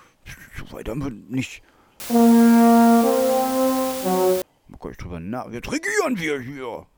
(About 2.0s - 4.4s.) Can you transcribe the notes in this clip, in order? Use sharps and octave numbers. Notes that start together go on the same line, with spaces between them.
A#3
C4
F#3